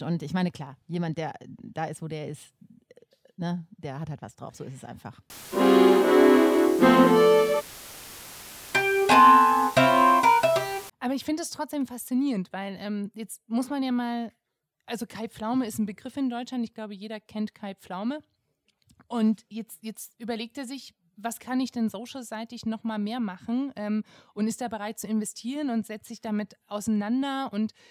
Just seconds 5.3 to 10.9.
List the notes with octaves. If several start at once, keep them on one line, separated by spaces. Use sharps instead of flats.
G3 C4 F4 F#4 G#4
C4 D4 E4 F#4 G#4
F3 A3 B3 C4 C5
A4 D5
G4
B3 C4 A4 G#5
C4 E4 F4 C#5
A#4 B4
E5
G4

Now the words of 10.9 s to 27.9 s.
Aber ich finde es trotzdem faszinierend, weil ähm, jetzt muss man ja mal, also Kai Pflaume ist ein Begriff in Deutschland, ich glaube, jeder kennt Kai Pflaume. Und jetzt, jetzt überlegt er sich, was kann ich denn social-seitig noch mal mehr machen ähm, und ist da bereit zu investieren und setzt sich damit auseinander und